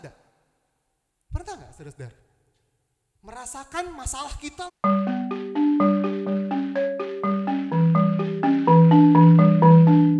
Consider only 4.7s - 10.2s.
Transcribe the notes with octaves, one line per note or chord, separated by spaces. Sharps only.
G3
B3
G4
D4
G3
G4
G3
C#4
C#5
G4
G3
C#4
E3
G3
G4
C#4
E3
D4
E3
G3
E3
D4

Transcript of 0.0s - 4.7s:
ada. Pernah nggak saudara? Merasakan masalah kita